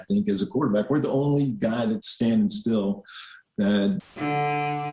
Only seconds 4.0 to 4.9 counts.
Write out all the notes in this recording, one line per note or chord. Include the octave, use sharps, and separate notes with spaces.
D3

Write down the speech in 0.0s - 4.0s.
think, as a quarterback. We're the only guy that's standing still that